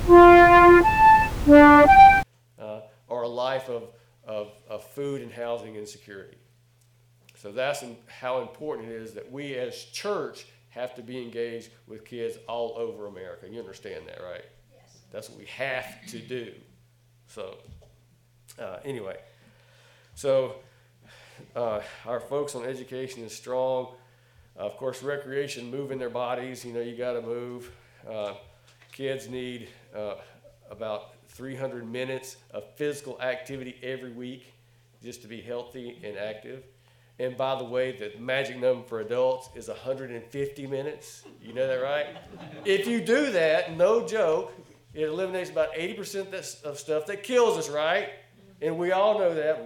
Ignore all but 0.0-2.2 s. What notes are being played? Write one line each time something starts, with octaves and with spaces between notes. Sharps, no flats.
F4
A5
D4
G5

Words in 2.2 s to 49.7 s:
uh, or a life of, of, of food and housing insecurity. So that's how important it is that we as church have to be engaged with kids all over America. You understand that, right? Yes. That's what we have to do. So, uh, anyway, so uh, our folks on education is strong. Uh, of course, recreation, moving their bodies. You know, you got to move. Uh, kids need uh, about 300 minutes of physical activity every week just to be healthy and active. And by the way, the magic number for adults is 150 minutes. You know that, right? if you do that, no joke, it eliminates about 80% of stuff that kills us, right? And we all know that.